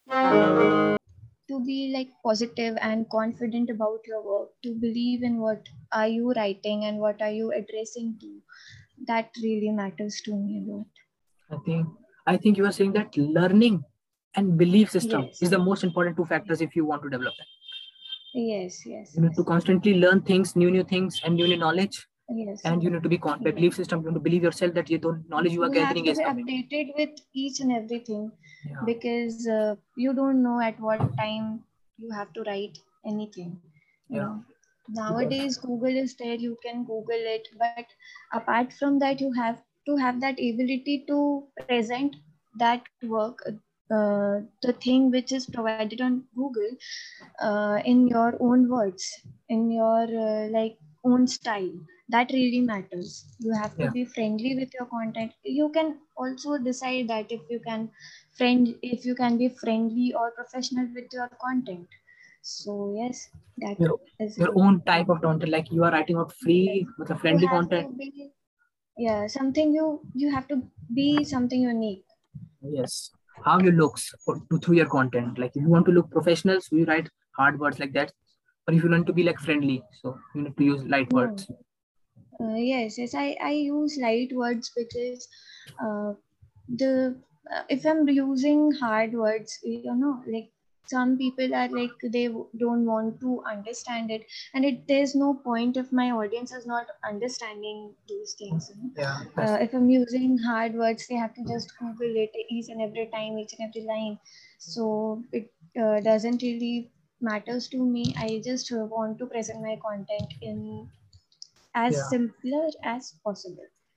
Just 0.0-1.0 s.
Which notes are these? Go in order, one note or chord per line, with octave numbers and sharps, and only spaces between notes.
C4
F#3
G#2 D#3 G#3
F#3
F#3 A#3
G#3
G#3